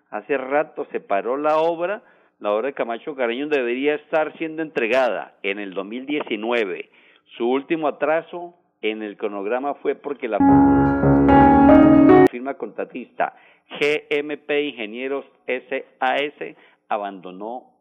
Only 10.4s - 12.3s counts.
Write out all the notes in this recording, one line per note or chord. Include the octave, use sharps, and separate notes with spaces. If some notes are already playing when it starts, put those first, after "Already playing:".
Already playing: F#2 C#4
C#2
C#3
C#2
D#2 C#4
C#3
D#4
C#3
C#3 F#4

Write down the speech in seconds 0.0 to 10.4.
hace rato, se paró la obra, la obra de Camacho Careño debería estar siendo entregada en el 2019. Su último atraso en el cronograma fue porque la